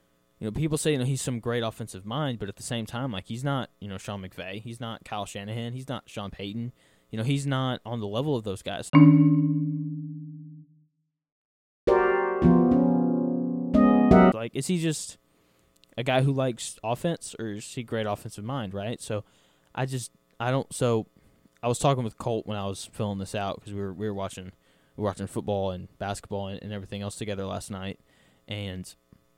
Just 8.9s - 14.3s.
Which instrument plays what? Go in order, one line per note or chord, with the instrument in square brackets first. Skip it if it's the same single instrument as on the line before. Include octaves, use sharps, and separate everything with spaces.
[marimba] D#3 C#4 D4
[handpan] F#4 G4 A#4 C5 D5
F3 B3 F4
C#4
G#3 B3 C#4 D#5
F#3 G4 A#4 D#5 E5 F#5